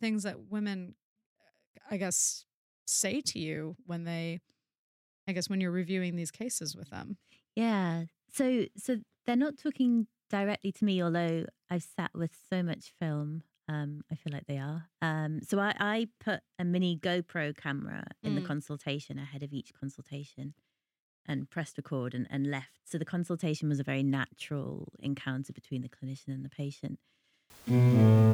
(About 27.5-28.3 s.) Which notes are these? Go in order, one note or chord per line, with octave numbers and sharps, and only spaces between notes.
B2
A2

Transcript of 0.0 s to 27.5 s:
things that women, uh, I guess, say to you when they, I guess, when you're reviewing these cases with them. Yeah. So so they're not talking directly to me, although I've sat with so much film. Um, I feel like they are. Um, so I, I put a mini GoPro camera in the Mm. consultation ahead of each consultation and pressed record and, and left. So the consultation was a very natural encounter between the clinician and the patient.